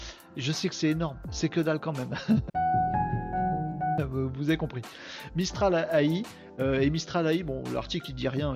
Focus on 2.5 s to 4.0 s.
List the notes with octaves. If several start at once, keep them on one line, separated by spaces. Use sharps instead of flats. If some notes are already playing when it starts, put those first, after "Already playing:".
E2 F#5
E1
E1 G#5
E1
F#3 F#5
D#3
D#3
F#5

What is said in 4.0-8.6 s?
vous avez compris. Mistral AI euh, et Mistral AI, bon, l'article il dit rien.